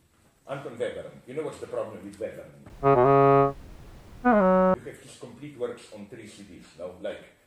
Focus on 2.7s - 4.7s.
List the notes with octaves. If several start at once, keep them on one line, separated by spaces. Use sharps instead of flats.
C#3
B2
C#3
B3
G#3
F#3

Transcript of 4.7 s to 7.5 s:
You have his complete works on three CDs, no? Like